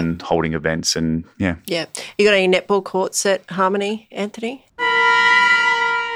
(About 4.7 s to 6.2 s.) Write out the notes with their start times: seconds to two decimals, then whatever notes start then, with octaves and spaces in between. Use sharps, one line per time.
4.81 A#4 B5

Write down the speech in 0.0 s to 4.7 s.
and holding events and yeah. Yeah. You got any netball courts at Harmony, Anthony?